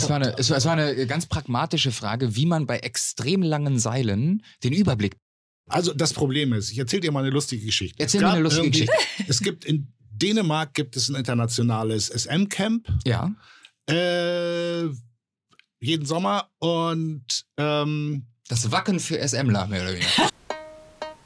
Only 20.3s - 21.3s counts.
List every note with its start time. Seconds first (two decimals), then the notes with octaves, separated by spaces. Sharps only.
20.50 D#4
21.02 D#4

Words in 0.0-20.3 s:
Es war, eine, es, war, es war eine ganz pragmatische Frage, wie man bei extrem langen Seilen den Überblick. Also das Problem ist, ich erzähle dir mal eine lustige Geschichte. Erzähl Es mir eine lustige Geschichte. Es gibt in Dänemark gibt es ein internationales SM-Camp Ja. äh, jeden Sommer und ähm, Das Wacken für SMler, mehr oder weniger.